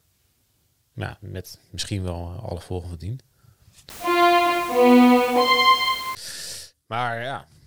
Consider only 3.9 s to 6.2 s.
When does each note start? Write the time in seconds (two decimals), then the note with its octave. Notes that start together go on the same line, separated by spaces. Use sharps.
4.06 F4
4.73 B3
5.39 C6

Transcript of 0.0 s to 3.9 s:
Ja, met misschien wel eh, alle volgende dien.